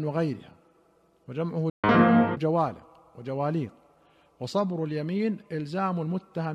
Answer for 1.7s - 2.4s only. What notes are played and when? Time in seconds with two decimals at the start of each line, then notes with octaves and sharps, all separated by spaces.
1.84 G#2
1.89 A#3
1.94 F3
1.99 A#3